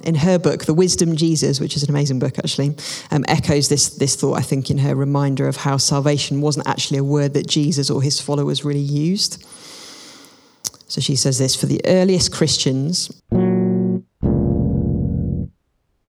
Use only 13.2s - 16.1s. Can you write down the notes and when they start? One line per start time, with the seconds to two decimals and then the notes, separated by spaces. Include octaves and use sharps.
13.32 A#2 F#3
14.23 F1 C#2 A#2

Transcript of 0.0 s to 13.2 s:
in her book, The Wisdom Jesus, which is an amazing book actually, um, echoes this, this thought, I think, in her reminder of how salvation wasn't actually a word that Jesus or his followers really used. So she says this For the earliest Christians,